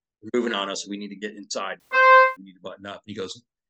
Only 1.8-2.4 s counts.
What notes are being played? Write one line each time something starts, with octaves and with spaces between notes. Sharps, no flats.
C5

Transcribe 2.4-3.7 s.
We need to button up." And he goes,